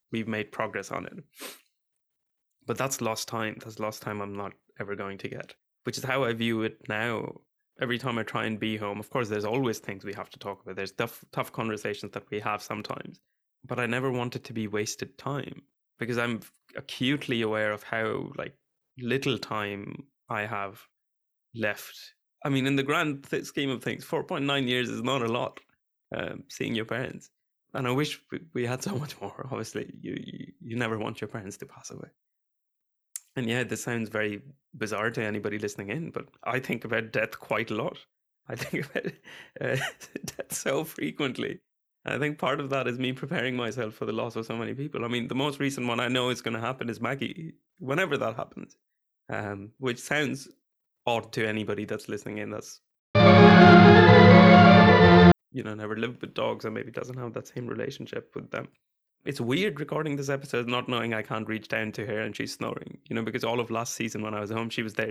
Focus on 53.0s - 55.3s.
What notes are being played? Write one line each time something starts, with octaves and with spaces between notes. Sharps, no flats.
G#2 F3 D5
C#5
G#4
F#4
F4
G#4
A4
G#2 F3 B4
C#5
F5
D5
A4
B4
F2 F3 A4
A4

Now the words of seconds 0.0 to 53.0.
we've made progress on it. But that's lost time. That's lost time I'm not ever going to get. Which is how I view it now. Every time I try and be home, of course, there's always things we have to talk about. There's tough, tough conversations that we have sometimes. But I never want it to be wasted time because I'm acutely aware of how like little time I have left. I mean, in the grand th- scheme of things, 4.9 years is not a lot um, seeing your parents. And I wish we, we had so much more. Obviously, you, you you never want your parents to pass away. And yeah, this sounds very bizarre to anybody listening in, but I think about death quite a lot. I think about uh, death so frequently. I think part of that is me preparing myself for the loss of so many people. I mean, the most recent one I know is going to happen is Maggie, whenever that happens, um, which sounds odd to anybody that's listening in that's,